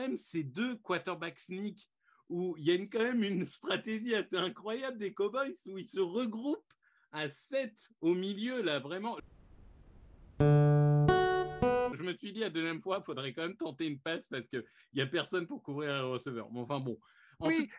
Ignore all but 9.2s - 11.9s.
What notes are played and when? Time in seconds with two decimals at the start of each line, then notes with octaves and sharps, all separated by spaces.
10.40 D3
11.08 F#4
11.62 B3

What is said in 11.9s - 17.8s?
Je me suis dit la deuxième fois, il faudrait quand même tenter une passe parce qu'il n'y a personne pour couvrir un receveur. Mais enfin bon. oui,